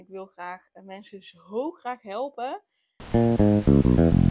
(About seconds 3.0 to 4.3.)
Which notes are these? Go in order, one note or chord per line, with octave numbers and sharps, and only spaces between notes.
A#2
G#2
C#2
B1
E2
F1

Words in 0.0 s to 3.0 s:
Ik wil graag mensen zo graag helpen.